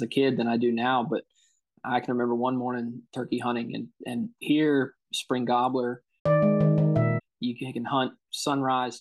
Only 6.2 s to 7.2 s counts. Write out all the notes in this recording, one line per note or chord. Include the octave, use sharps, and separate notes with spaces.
D#3 D5
G#3
D#3
D#3
A#2 E5